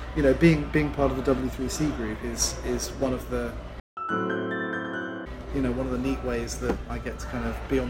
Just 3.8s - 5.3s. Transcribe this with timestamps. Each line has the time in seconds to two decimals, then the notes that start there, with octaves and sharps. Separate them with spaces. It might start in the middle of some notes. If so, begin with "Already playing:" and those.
3.97 E6
4.09 A2 F#3 A3 C4 F#6
4.30 G6
4.51 A6
4.73 G6
4.85 G6
4.93 F#6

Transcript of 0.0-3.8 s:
you know being being part of the W3C group is is one of the